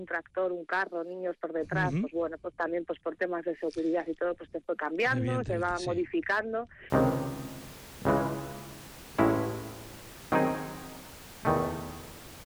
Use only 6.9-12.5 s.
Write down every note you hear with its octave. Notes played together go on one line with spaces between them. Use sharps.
C#2 C3 D#3
C#2 C#3 E3 G#3
A1 A2 G#3 C#4 E4
D#3 F#3 C4 D#4 G#4
E2 D#3 A3